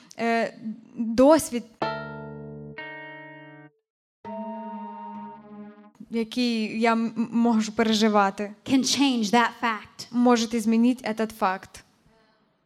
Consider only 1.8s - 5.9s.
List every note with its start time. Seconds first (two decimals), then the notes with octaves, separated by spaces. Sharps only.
1.82 D2 A4 A#4 E5
2.78 D3 D#4
4.25 G#3 A3 A#5
5.15 D2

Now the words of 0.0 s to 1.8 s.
е, досвід,